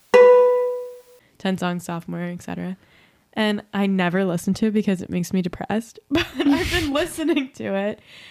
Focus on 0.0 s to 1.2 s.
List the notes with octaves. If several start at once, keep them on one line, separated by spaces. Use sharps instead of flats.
B4